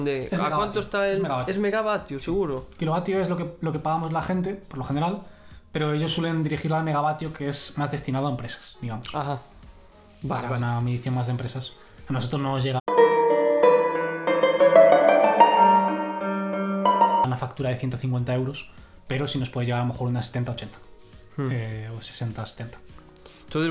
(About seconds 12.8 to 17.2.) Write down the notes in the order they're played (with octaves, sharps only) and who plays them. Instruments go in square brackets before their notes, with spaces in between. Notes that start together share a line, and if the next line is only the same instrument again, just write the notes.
[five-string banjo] B4
E3 A#4
D4
E3 B4
E3
E3 C5
C5
E3 C#5
E5
D4 F#5
G5
A3 A5
A#5
G3
D#4
G3
G3
G3 B5
A#5